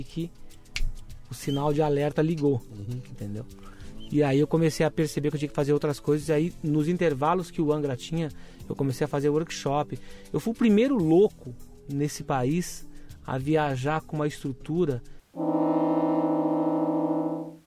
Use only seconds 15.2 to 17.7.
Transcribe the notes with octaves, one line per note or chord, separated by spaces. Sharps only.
E3 C4 D4 D#4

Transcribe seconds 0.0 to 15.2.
que o sinal de alerta ligou, entendeu? E aí eu comecei a perceber que eu tinha que fazer outras coisas. E aí, nos intervalos que o Angra tinha, eu comecei a fazer workshop. Eu fui o primeiro louco nesse país a viajar com uma estrutura